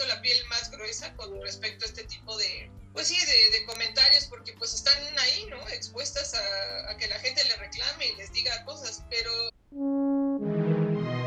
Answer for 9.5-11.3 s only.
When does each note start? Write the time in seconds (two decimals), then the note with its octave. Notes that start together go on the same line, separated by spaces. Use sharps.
9.75 C#4
10.39 D#3 E3 G#3
10.90 B2 D#5 C6